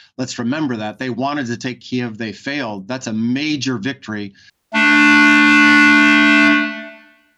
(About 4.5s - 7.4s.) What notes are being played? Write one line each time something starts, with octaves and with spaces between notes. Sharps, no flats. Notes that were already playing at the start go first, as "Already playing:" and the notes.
A3 D4